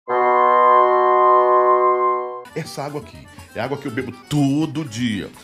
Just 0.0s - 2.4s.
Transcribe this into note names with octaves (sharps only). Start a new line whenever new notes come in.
B2 C6